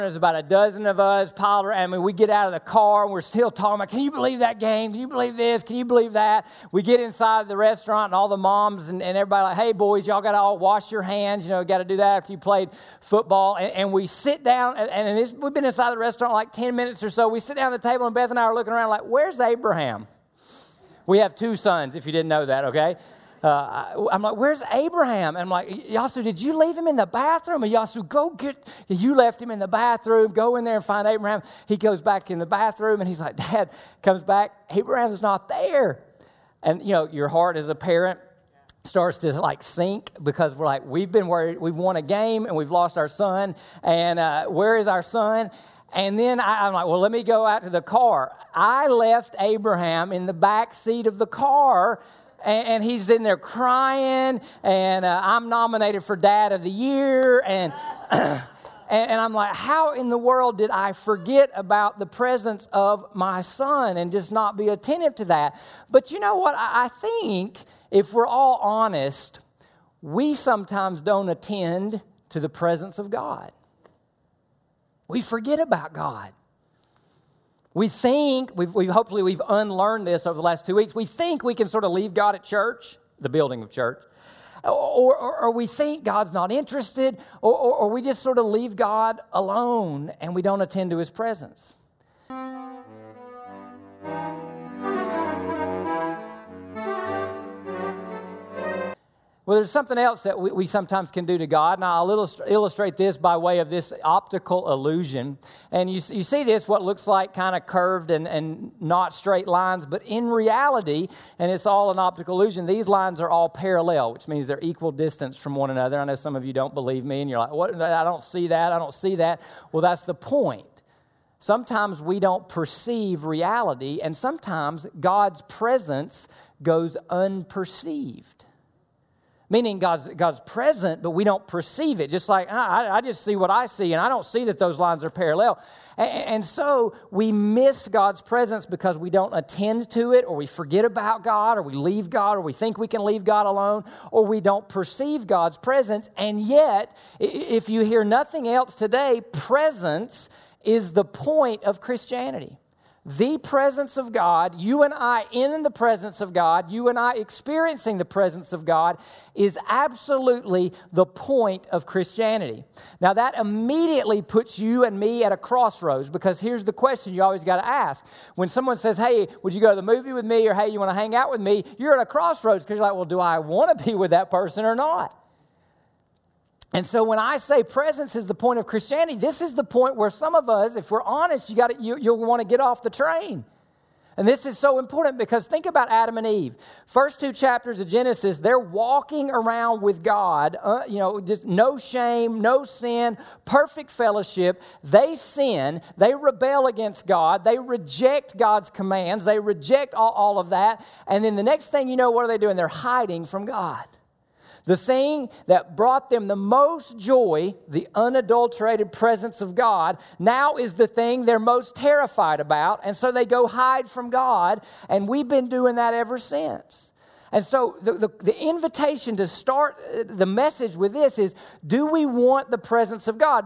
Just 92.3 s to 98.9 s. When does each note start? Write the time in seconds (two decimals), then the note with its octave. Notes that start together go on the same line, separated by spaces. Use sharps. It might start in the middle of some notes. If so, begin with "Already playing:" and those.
Already playing: C4
92.53 B3
92.83 A2
93.13 B3
93.43 G2
93.74 G2
94.04 E3 D#4
94.34 B3
94.64 G2
94.83 G4
94.94 A3 F#4
95.13 E4
95.24 F#2 D#4
95.48 E4
95.55 F#2 D#4
95.84 E3 E4
96.15 A3
96.45 F#2
96.75 A3 A4
96.86 G4
96.95 F#4
97.05 G2 G4
97.36 G2
97.65 F#3 G4
97.73 F#4
97.82 G4
97.96 A3
98.10 A4
98.25 G2
98.56 F#3 C5
98.63 D#5
98.71 C5